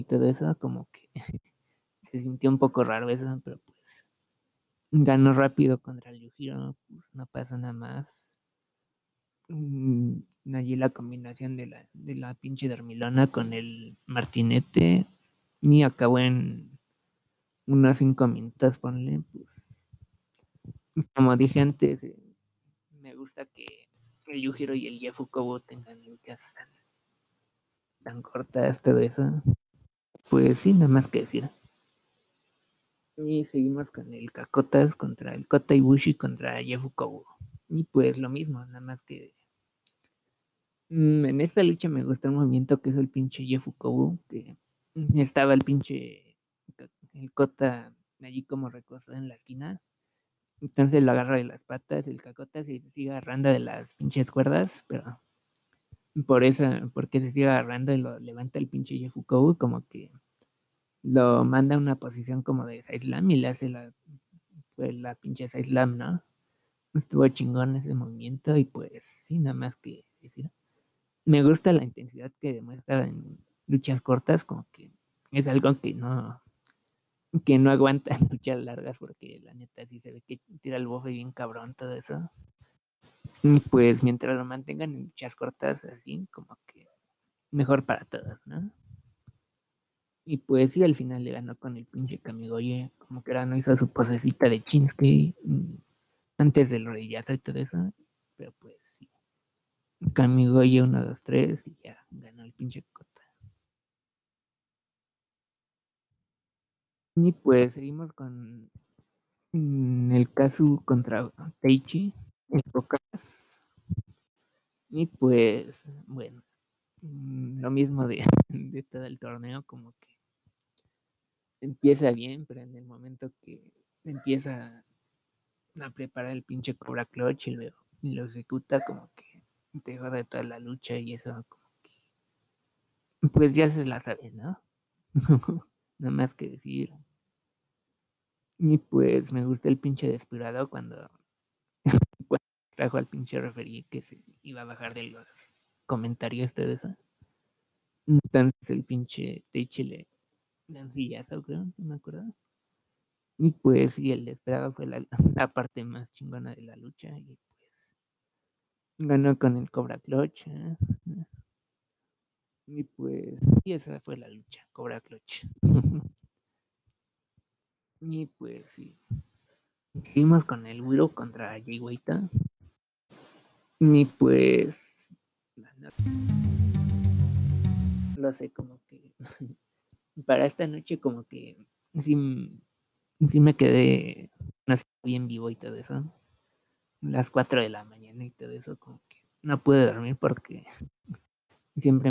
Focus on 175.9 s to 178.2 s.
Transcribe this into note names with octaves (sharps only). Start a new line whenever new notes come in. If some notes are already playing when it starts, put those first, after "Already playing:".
G#2
C4
G#2
D3 G#3
F#2
F#2
D3 G3
F#2
F#2
C#3
F#2
F#2
B2 F#3
E2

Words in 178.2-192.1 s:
lo sé, como que para esta noche, como que sí, sí me quedé bien vivo y todo eso. Las 4 de la mañana y todo eso, como no pude dormir porque siempre